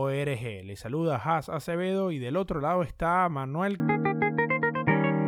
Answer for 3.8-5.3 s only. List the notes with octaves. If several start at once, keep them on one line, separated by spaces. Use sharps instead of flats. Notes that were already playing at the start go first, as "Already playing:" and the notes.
Already playing: D#3 A#3 C#4
G#4
G4
G#4
A#4
C5
A#4
C5
D#3 G3 C#4 A#4
C#5